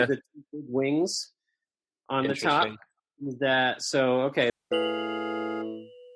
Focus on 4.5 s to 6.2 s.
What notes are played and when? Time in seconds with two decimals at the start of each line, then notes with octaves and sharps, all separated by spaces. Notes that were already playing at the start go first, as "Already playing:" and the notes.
4.71 A2 G#4 B4 F5 F7 F#7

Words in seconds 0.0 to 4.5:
the wings on the top. That so okay,